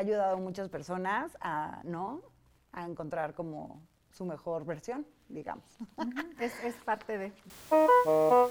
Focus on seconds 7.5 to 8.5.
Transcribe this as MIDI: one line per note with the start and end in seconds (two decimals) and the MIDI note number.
7.72 7.88 63
7.88 8.00 71
8.07 8.28 51
8.31 8.43 59